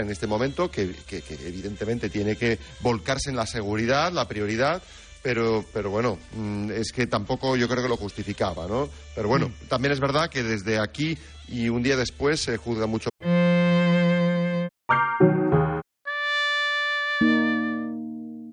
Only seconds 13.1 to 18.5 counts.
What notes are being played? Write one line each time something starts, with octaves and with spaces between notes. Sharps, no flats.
F3 C5
A#5 D6 F6 G6 C7
B2 D#3 F#3
D#2 G#4
D5
A#3 D#4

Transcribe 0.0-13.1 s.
en este momento, que, que- que evidentemente tiene que volcarse en la seguridad, la prioridad, pero, pero bueno, mm, es que tampoco yo creo que lo justificaba, ¿no? Pero bueno, también es verdad que desde aquí y un día después se juzga mucho